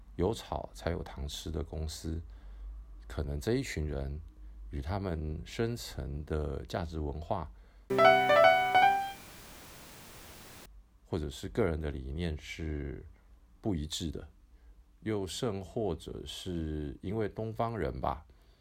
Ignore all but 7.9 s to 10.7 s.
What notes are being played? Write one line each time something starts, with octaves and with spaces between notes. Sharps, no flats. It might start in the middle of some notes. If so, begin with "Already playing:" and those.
Already playing: C3 G3
E5
F#5
D5
E5
F#5
F#5
G5